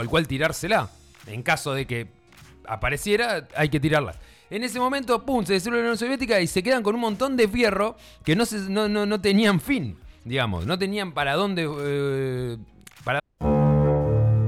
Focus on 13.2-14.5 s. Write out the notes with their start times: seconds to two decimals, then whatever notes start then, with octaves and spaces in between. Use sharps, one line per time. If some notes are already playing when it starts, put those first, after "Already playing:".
13.41 D2
14.02 A2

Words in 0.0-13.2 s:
al cual tirársela. En caso de que apareciera, hay que tirarlas. En ese momento, pum, se disuelve la Unión Soviética y se quedan con un montón de fierro que no, se- no tenían fin, digamos. No tenían para dónde, eh, para